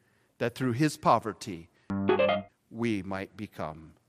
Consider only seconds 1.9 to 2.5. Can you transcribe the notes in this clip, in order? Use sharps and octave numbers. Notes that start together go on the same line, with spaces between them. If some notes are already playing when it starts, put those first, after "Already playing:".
Already playing: G2
F#4 G#4
C5 D5
D#5 F5